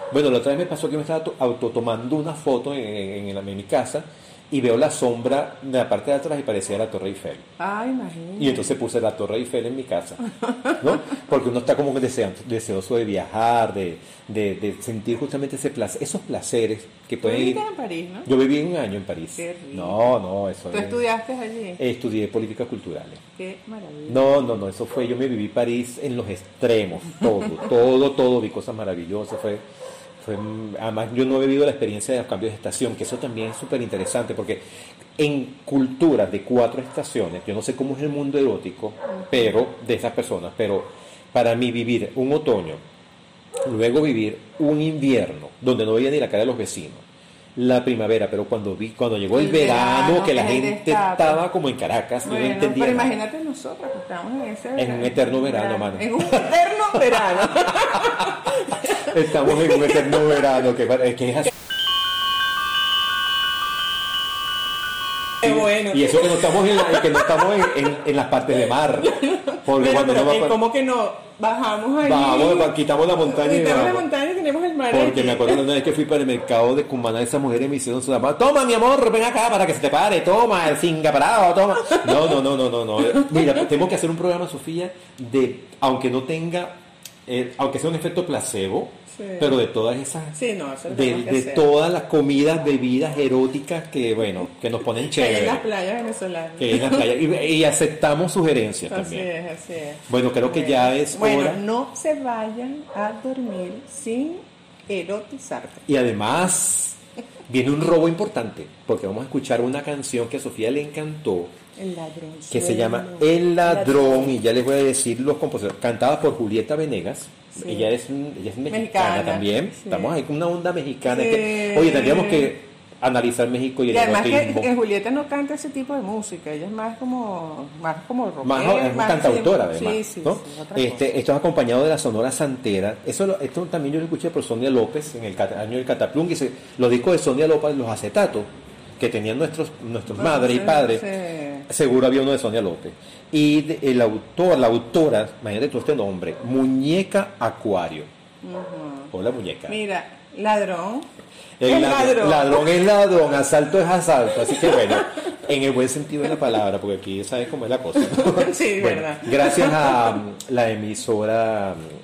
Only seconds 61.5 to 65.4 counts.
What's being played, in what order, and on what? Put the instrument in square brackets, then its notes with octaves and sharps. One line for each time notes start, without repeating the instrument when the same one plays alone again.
[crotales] G6 F#7
G7
C#6 F#7
G7
F#6
C#6
G6
D6
G6 F#7
G7
D6 F#7
F#6
C#6
F#6
D6
F#6 G7
D6
F#6 F#7
D6
F#6
D6
F#6
C#6
F#6